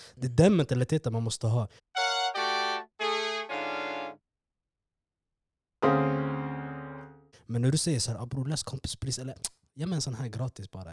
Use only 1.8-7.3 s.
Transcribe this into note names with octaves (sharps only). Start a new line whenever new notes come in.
A#4 C#5 F5 F#5
A3 F#4 G4 D5 G5 A5
A3 G#4
G#2 D3 C#4 D4 F4 F5
D2 C4 C#4 G#4 F5 D#6